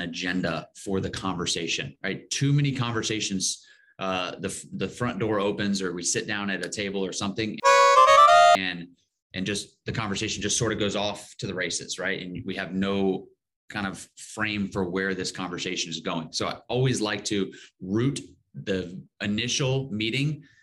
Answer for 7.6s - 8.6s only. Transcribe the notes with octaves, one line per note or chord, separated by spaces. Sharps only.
B4 C#5
C5 D5
C#5 D#5
D5 E5
D#5 F5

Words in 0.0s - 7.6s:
agenda for the conversation right? Too many conversations uh, the the front door opens or we sit down at a table or something